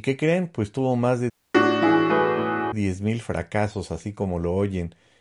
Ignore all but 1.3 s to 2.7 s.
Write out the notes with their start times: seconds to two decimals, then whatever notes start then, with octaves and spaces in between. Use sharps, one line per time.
1.54 A2 D4 F#4
1.82 E3 E4 G#4
2.10 A3 G#4 B4
2.37 A2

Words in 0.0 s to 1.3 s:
qué creen? Pues tuvo más de